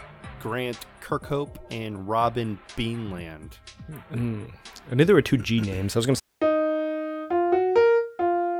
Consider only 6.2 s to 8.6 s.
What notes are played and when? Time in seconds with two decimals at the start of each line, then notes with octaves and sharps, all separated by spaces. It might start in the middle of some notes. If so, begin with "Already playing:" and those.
6.41 D#4
7.30 F4
7.52 F#4
7.76 A#4
8.19 F4